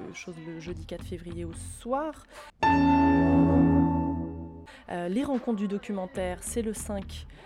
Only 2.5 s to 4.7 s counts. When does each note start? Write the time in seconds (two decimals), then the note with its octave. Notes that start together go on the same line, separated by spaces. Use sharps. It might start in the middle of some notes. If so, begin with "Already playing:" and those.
2.63 E2 C#4 A5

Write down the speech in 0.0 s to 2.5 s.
chose le jeudi 4 février au soir.